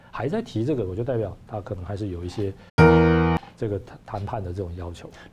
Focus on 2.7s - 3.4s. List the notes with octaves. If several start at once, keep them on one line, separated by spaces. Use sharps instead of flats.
E2 A#4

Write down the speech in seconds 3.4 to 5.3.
这个谈谈判的这种要求。